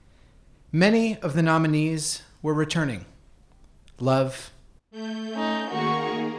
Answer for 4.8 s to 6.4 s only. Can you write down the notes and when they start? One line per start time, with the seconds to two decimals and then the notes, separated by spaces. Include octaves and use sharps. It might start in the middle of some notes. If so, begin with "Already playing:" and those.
4.91 A3 G6
5.34 C#4 D#4
5.70 D#3 A#3 F#4 G#4 A#4 C#6